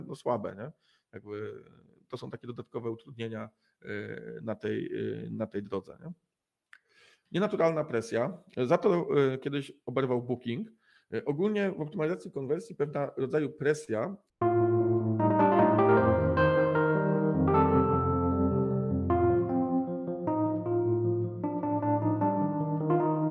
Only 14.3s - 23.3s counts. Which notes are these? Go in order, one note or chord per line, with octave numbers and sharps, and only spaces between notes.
A2 F4
A2
A2
A2
G3 D#4
D#4
G3 D4
F4
A2 D#4
A2 G4
A#4
F2 C5
D#3
D#3 C5
D#3
D#3 A#4
G3
D#3
F2
G4
G3 A4
C3
F2
F2
G3
C3
G3
F2
A2 F4
F3
F3 C4
F3
F3
F3
A2 D#4
F3
A2 F4
A2
F3
F3
F3 D4
A2 D4
A2 D4
F3 D#4
G3 D4
D#3
D#3
D#3
F4
D#3 D#4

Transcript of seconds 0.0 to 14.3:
No słabe, nie? Jakby to są takie dodatkowe utrudnienia y, na tej, y, na tej drodze, nie? Nienaturalna presja. Za to y, kiedyś oberwał Booking. E, ogólnie w optymalizacji konwersji pewna rodzaju presja,